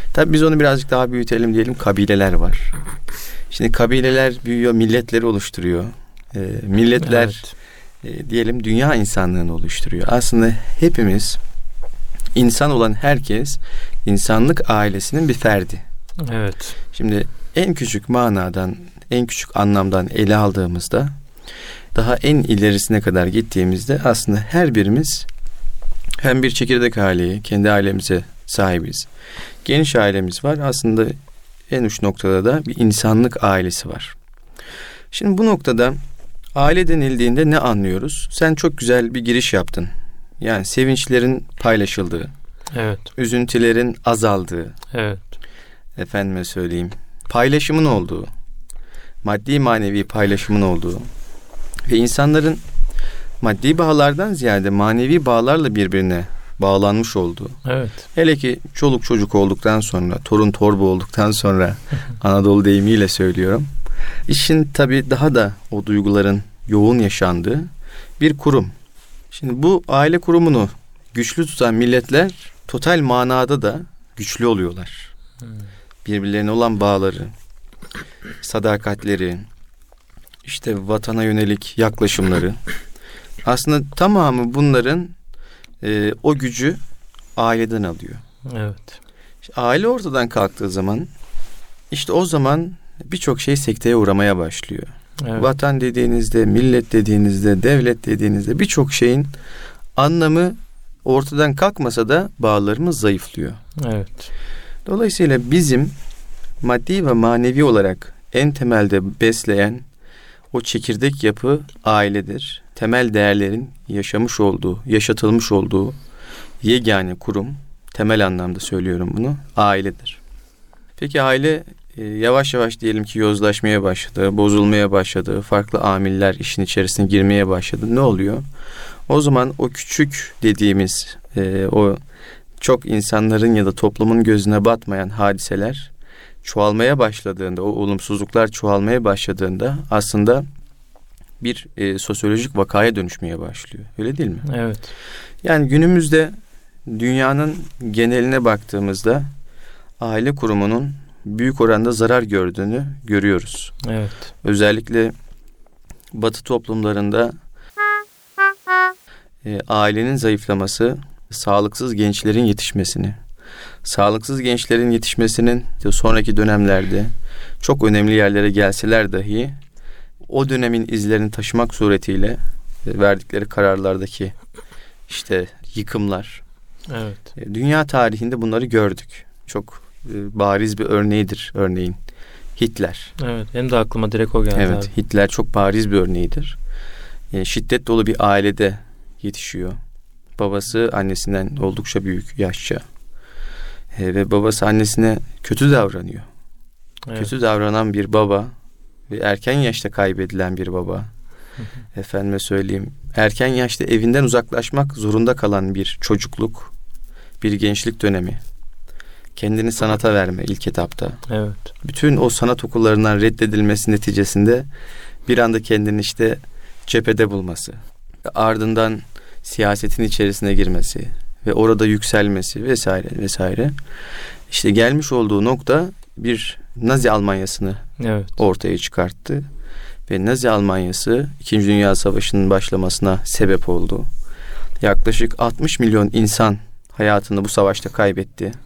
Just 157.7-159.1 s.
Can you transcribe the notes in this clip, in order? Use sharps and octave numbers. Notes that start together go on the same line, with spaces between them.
G#4
G4
F#4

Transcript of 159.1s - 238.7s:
e, ailenin zayıflaması, sağlıksız gençlerin yetişmesini, Sağlıksız gençlerin yetişmesinin sonraki dönemlerde çok önemli yerlere gelseler dahi o dönemin izlerini taşımak suretiyle e, verdikleri kararlardaki işte yıkımlar. Evet. E, dünya tarihinde bunları gördük. Çok e, bariz bir örneğidir örneğin Hitler. Evet, benim de aklıma direkt o geldi. Evet, abi. Hitler çok bariz bir örneğidir. şiddet dolu bir ailede yetişiyor. Babası annesinden oldukça büyük yaşça. ve babası annesine kötü davranıyor. Evet. Kötü davranan bir baba ve erken yaşta kaybedilen bir baba. Efendime söyleyeyim. Erken yaşta evinden uzaklaşmak zorunda kalan bir çocukluk, bir gençlik dönemi. Kendini sanata verme ilk etapta. Evet. Bütün o sanat okullarından reddedilmesi neticesinde bir anda kendini işte cephede bulması. Ardından siyasetin içerisine girmesi ve orada yükselmesi vesaire vesaire. İşte gelmiş olduğu nokta bir Nazi Almanyası'nı evet. ortaya çıkarttı. Ve Nazi Almanyası 2. Dünya Savaşı'nın başlamasına sebep oldu. Yaklaşık 60 milyon insan hayatını bu savaşta kaybetti.